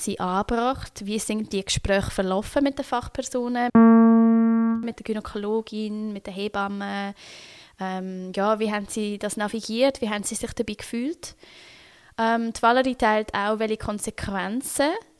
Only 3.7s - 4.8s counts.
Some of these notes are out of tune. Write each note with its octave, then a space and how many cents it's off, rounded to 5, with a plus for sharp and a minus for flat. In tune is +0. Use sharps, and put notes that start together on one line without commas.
A#3 -45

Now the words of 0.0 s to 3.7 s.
sie angebracht, wie sind die Gespräche verlaufen mit den Fachpersonen,